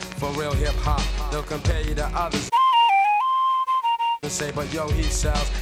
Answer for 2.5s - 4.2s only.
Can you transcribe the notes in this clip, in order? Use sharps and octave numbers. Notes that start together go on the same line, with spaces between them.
A#5
C6
A#5
G5
G#5
C6
C6
A#5
A#5